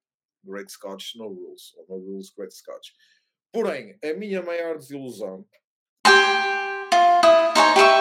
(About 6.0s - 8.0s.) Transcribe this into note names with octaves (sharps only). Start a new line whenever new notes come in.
G4 G5 G#5 C6
F4
E4 D#6
D#4 C5 C#5 G#5
G4 B4 E5 C#6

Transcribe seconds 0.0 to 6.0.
Great Scotch, no rules. No rules, Great Scotch. Porém, a minha maior desilusão,